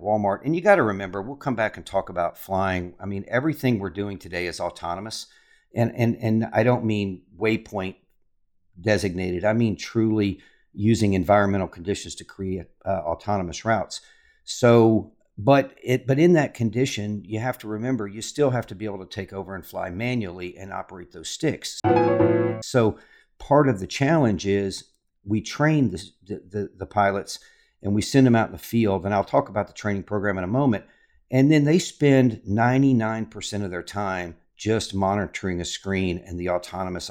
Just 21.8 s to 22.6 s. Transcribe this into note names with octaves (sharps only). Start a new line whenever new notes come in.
A2 F3 B3 F#5
G#5
C#5
A2 F3 B3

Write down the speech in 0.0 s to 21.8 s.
Walmart, and you got to remember, we'll come back and talk about flying. I mean, everything we're doing today is autonomous, and and and I don't mean waypoint designated. I mean truly using environmental conditions to create uh, autonomous routes. So, but it but in that condition, you have to remember you still have to be able to take over and fly manually and operate those sticks.